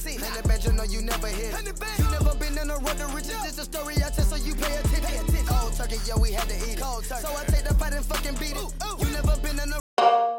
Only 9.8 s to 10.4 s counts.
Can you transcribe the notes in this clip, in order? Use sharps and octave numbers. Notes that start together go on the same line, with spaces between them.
A#3